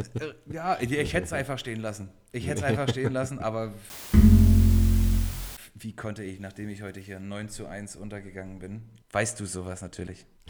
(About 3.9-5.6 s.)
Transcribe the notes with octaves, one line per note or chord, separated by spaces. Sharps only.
F1 G#3